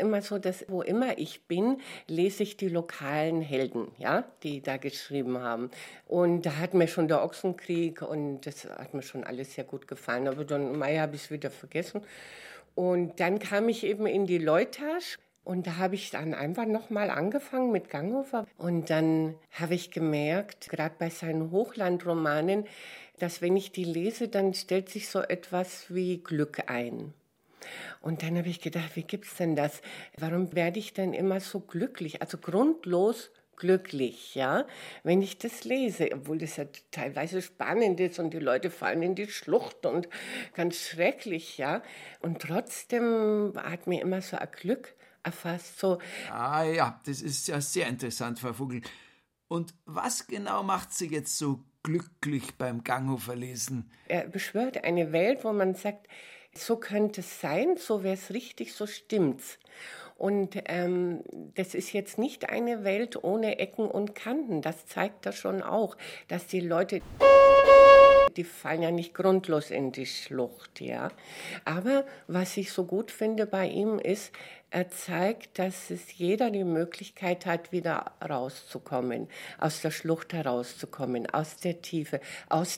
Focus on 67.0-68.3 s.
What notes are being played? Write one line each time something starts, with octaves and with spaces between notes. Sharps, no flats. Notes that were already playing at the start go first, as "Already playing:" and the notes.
C#5
C#5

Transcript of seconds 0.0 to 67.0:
immer so, dass wo immer ich bin, lese ich die lokalen Helden, ja, die da geschrieben haben. Und da hat mir schon der Ochsenkrieg und das hat mir schon alles sehr gut gefallen. Aber dann, Mai habe ich es wieder vergessen. Und dann kam ich eben in die Leutage und da habe ich dann einfach nochmal angefangen mit Ganghofer. Und dann habe ich gemerkt, gerade bei seinen Hochlandromanen, dass wenn ich die lese, dann stellt sich so etwas wie Glück ein. Und dann habe ich gedacht, wie gibt's denn das? Warum werde ich denn immer so glücklich? Also grundlos glücklich, ja, wenn ich das lese, obwohl das ja teilweise spannend ist und die Leute fallen in die Schlucht und ganz schrecklich, ja. Und trotzdem hat mir immer so ein Glück erfasst. So. Ah ja, das ist ja sehr interessant, Frau Vogel. Und was genau macht Sie jetzt so glücklich beim Ganghofer lesen? Er beschwört eine Welt, wo man sagt, so könnte es sein, so wäre es richtig, so stimmt's. Und ähm, das ist jetzt nicht eine Welt ohne Ecken und Kanten. Das zeigt das schon auch, dass die Leute,